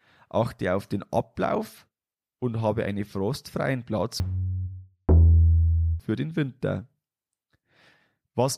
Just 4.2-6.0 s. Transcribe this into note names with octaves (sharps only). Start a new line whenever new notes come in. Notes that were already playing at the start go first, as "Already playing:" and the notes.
Already playing: F#2
E2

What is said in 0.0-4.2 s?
Achte auf den Ablauf und habe einen frostfreien Platz